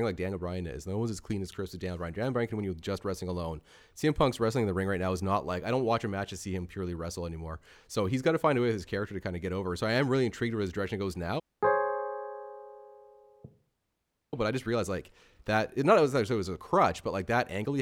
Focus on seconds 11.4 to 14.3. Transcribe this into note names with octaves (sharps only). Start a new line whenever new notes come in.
G#4 C5 C#5